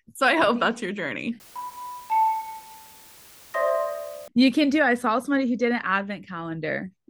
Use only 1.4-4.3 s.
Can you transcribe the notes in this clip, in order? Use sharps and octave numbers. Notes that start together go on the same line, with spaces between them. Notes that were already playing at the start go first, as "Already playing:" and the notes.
B5
A5 C#7
C5 D5 E5 C6 D#6 A#6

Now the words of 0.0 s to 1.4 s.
So I hope that's your journey.